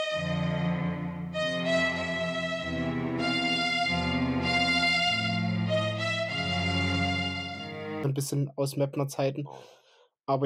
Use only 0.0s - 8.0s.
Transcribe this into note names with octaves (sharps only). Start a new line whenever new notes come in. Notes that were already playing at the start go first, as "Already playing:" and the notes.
Already playing: D#5
F2 D3 F3
F2 C3 F3 D#5
E5
E5
E2 C3 E3
F5
E2 C3 F3
F5
A2 F3
D#5
E5
F#2 C#3 F3 F5
G#2 D#3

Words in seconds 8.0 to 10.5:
schon ein bisschen aus Mapner Zeiten. Aber